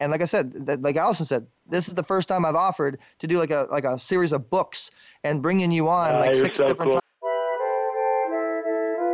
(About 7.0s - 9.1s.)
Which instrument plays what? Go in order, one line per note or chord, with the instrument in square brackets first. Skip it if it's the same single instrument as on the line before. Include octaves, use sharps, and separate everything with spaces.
[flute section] G4 B4 E5 B5
A4 C5 G5
A4 C5 G5
E4 A4 E5
E4 A4 E5
F4 B4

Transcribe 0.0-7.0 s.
And like I said, th- like Allison said, this is the first time I've offered to do like a like a series of books and bringing you on Ah, like six so different cool.